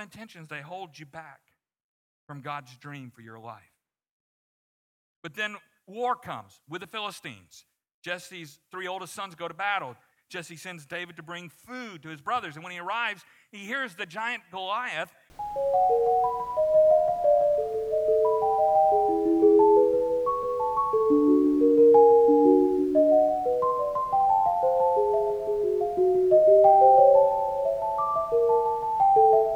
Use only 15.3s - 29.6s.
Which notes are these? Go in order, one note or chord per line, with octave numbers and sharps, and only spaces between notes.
G#5
C#5
F#5
A#4
F#5
B5
B5
D#5
D#5
F5
F5
D5
D5
A4
A4
D#5
A4
B5
G5
D#5
G5
G#4
E4
E4
G#4
A5
B4
B4
B4
C#6
B4
A5
C#6
A4
D4
F#4
D4
A#4
A#4
G#5
A#4
D4
F#4
F#4
D4
D#5
F#5
F#5
B4
C6
D5
C6
G5
A5
F5
C5
A5
G#4
E5
E5
G#4
F#4
F5
F#4
F#4
D#5
G4
G5
C5
C#5
A5
A5
C#5
E5
A5
D6
E5
A#4
A5
A5
A5
G5
A4
E5